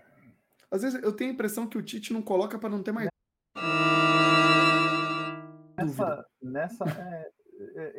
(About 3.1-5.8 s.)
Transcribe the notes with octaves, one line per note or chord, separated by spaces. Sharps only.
D#3 E4 D6 E6 F6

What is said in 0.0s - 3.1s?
às vezes eu tenho a impressão que o Tite não coloca para não ter mais